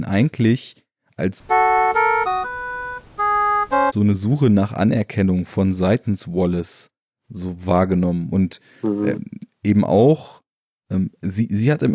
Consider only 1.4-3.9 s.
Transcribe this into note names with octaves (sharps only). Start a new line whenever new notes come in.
F#4 A4
A4 A#4
F#4 D#6
B4
G#4
C#4 C5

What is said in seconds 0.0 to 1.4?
eigentlich als